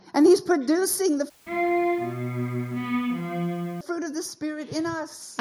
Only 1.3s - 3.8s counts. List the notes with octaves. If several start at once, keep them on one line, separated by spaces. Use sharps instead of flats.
F4
B2
B3
F3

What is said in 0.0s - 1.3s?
And he's producing the